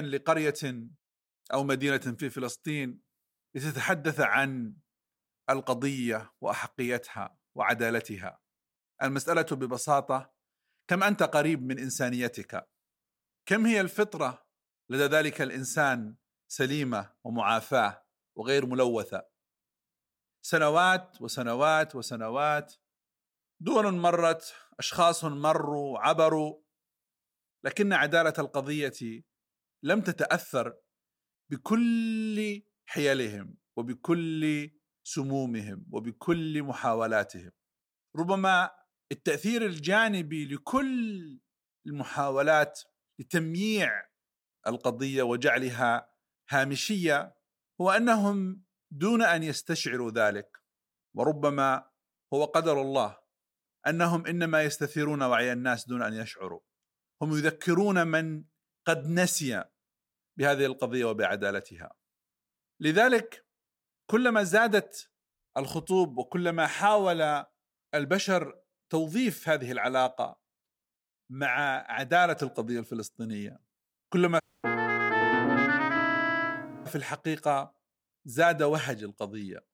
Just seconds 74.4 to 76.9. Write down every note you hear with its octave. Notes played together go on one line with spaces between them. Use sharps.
A#2 A#3 G#4
A4
G#4
G#4
A2 A3 A4
A#2 A#3
B2 B3
C#3 C#4 A4
G#4
D4
D#4
D#4 E4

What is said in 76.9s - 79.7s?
في الحقيقة زاد وهج القضية